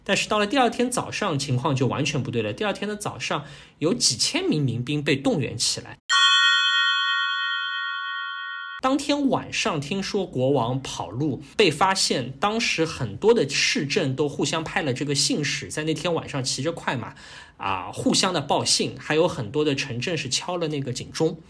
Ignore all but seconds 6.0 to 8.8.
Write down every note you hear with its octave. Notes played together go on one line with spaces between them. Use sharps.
C#6 F6 F#6 A#6 G7